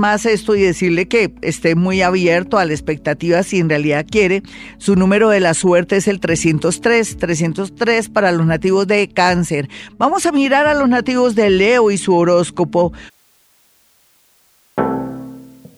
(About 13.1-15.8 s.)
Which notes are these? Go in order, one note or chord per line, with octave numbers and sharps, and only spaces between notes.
C2 E3 A3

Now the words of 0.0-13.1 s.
más esto y decirle que esté muy abierto a la expectativa si en realidad quiere, su número de la suerte es el 303, 303 para los nativos de cáncer. Vamos a mirar a los nativos de Leo y su horóscopo.